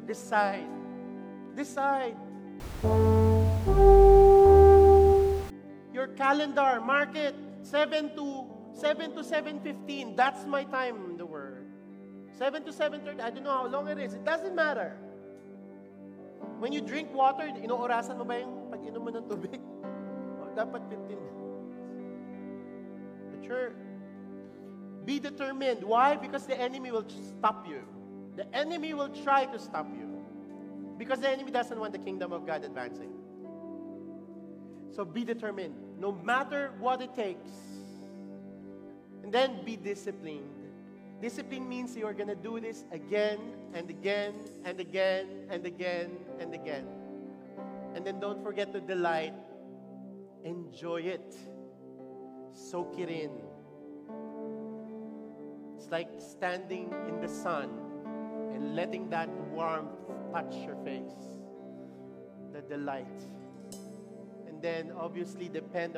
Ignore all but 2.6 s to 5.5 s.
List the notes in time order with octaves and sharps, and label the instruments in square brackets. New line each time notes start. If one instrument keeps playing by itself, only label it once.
[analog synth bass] F#2 [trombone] A3
[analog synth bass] G1 [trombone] G4
[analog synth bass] D#2